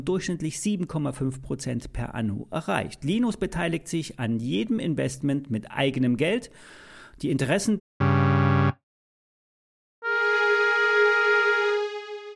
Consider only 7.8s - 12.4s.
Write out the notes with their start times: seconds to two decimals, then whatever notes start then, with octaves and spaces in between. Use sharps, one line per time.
8.00 G2 C#3
10.04 G#4 A#4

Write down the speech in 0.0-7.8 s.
durchschnittlich 7,5 Prozent per anno erreicht. Linus beteiligt sich an jedem Investment mit eigenem Geld die Interessen